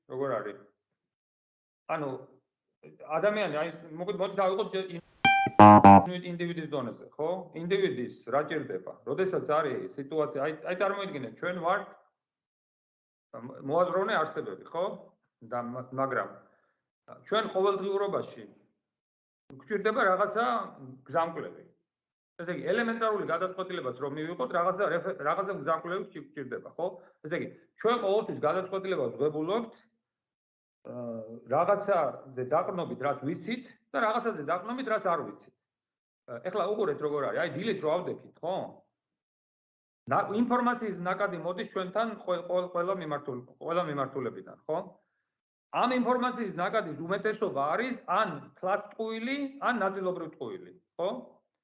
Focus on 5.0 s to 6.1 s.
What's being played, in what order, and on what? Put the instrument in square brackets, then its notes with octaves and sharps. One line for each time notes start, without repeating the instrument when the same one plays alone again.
[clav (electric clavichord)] G5
G#2
G2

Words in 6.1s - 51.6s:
ინდივიდის დონეზე, ხო? ინდივიდის რა ჭირდება? როდესაც არის სიტუაცია, აი, აი წარმოიდგინეთ, ჩვენ ვართ მოაზროვნე არსებები, ხო? და მაგრამ ჩვენ ყოველდღიურობაში გვჭირდება რაღაცა გზამკვლევი. ესე იგი ელემენტარული გადაწყვეტილებაც რომ მივიღოთ რაღაცა რაღაცა გზამკვლევი გჭირდება ხო? ესე იგი ჩვენ ყოველთვის გადაწყვეტილებას ვღებულობთ რაღაცაზე დაყრდნობით რაც ვიცით და რაღაცაზე დაყრდნობით რაც არ ვიცით. ეხლა უყურეთ როგორ არის. აი დილით რო ავდექით ხო? ინფორმაციის ნაკადი მოდის ჩვენთან ყველა მიმართულ ყველა მიმართულებიდან ხო? ამ ინფორმაციის ნაკადის უმეტესობა არის ან თლად ტყუილი ან ნაწილობრივ ტყუილი ხო